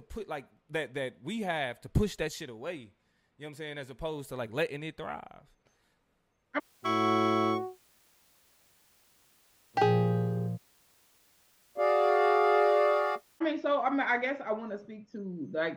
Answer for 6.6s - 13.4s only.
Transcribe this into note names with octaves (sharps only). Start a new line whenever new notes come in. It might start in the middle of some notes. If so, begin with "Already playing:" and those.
A2 E4 F#4 C#6
A#2 F3 G4 G#4
F#4 G#4 D5 F5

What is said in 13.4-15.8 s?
mean, so I mean, I guess I want to speak to like